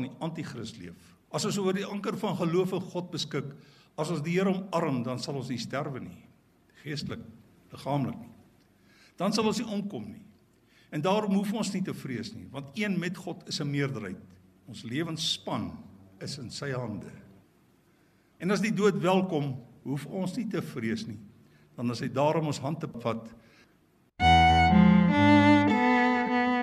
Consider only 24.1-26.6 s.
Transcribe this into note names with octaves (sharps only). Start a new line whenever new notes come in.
E2 F#5
F3 G#3
G#2 D4
B3 A4
B3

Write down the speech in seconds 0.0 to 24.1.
die anti-kris leef. As ons oor die anker van geloof in God beskik, as ons die Here omarm, dan sal ons nie sterwe nie, geestelik, liggaamlik nie. Dan sal ons nie omkom nie. En daarom hoef ons nie te vrees nie, want een met God is 'n meerderheid. Ons lewensspan is in sy hande. En as die dood welkom, hoef ons nie te vrees nie, dan as hy daarom ons hand te vat.